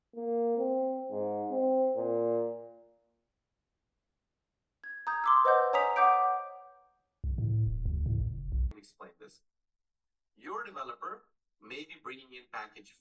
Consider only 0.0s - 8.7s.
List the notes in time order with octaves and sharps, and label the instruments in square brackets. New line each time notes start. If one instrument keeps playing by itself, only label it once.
[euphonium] A#3
C4
G#2
C4
A#2
[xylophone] G#6
A#5 D#6 G6 G#6
C6 D6 E6
B4 C5 D#5 F#5 G6
C#5 G#5 A#5 D#6 B6 F7
F#5 D6 G6 D7
[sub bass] C2
A2
D#1
D2
A2
F#1
B1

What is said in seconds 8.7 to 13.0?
to explain this. Your developer may be bringing in packaged